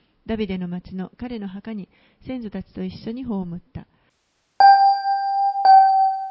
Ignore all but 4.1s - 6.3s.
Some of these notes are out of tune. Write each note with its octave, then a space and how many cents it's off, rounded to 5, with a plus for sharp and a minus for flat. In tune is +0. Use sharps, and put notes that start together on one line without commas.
G5 +15
G5 -25